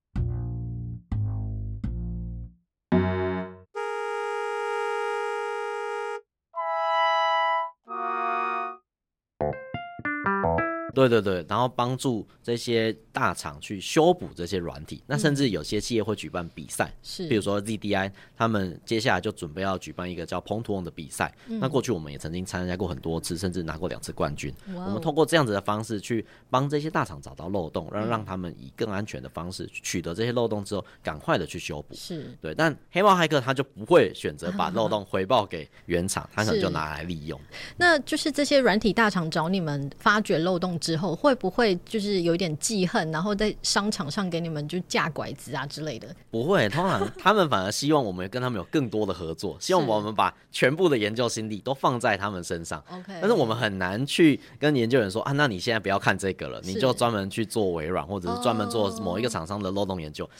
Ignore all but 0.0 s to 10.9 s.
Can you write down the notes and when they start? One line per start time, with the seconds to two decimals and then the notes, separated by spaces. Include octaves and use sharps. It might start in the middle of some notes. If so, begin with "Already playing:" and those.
0.16 A#1 E2
1.12 G#1
1.84 A#1 F3
2.92 F#2
3.76 G#4 A#4
6.57 E5 G#5 B5
7.89 A#3 F4 F#4 D6 D#6
9.41 D2
9.53 C5
9.74 F5
10.05 D4
10.26 G3
10.44 E2
10.58 E4